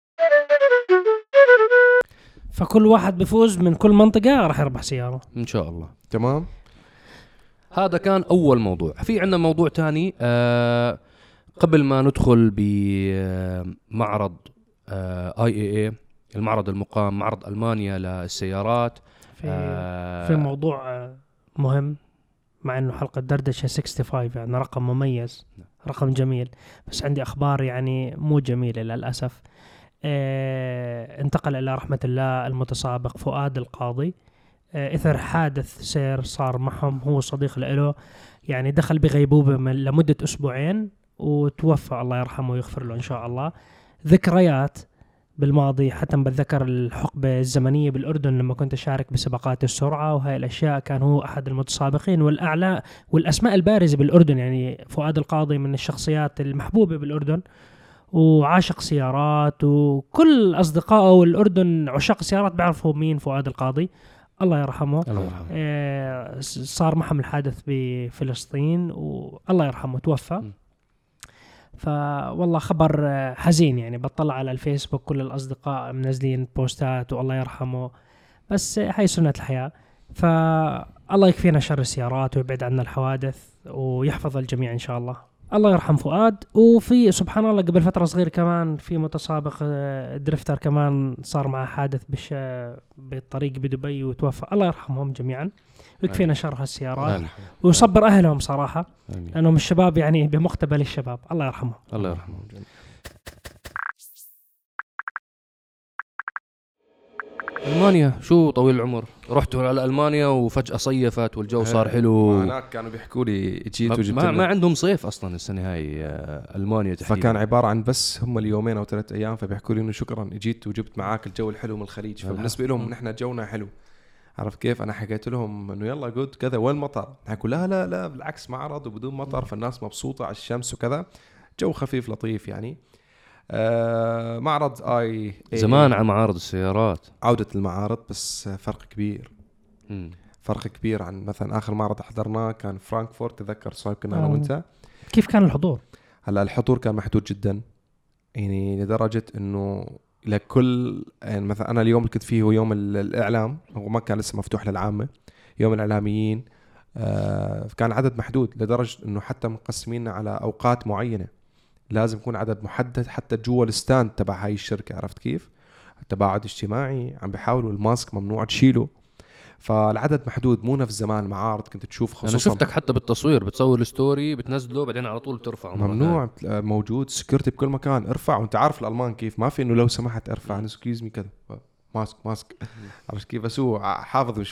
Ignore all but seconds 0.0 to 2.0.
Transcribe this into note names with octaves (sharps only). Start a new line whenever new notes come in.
E5
D5
D5
C#5
B4
F#4
A4
C#5
B4
A4
B4